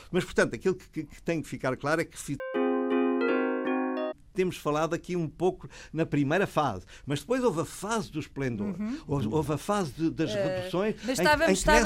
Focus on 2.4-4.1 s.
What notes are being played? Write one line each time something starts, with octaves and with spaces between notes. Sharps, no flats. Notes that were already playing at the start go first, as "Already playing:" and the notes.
Already playing: C5
C4 F4 G#4
C4 F4 G#4
A#4
C4 D#4 F#4 C5
C4 D#4 F#4
D#5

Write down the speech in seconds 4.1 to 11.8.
temos falado aqui um pouco na primeira fase, mas depois houve a fase do esplendor, uhum. houve, houve, a fase de, das uh, reduções, em, estávamos, em, que estávamos...